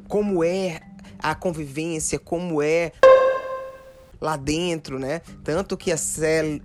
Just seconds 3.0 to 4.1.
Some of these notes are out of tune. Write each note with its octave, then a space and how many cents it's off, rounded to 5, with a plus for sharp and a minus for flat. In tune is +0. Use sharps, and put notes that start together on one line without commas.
C5 +5